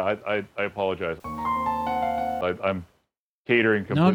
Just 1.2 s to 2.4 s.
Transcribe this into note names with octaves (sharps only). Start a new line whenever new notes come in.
D#2 C#6
A#5
C6
C4
A5
C4 F#5
F5
C4 F#5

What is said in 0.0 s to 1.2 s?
I I, I apologize.